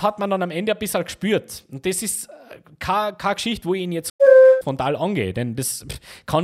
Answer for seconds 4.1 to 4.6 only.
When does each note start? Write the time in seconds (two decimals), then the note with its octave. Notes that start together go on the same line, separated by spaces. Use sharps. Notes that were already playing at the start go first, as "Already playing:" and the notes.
4.20 C#5
4.27 C5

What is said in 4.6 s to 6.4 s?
frontal angehe, denn das kann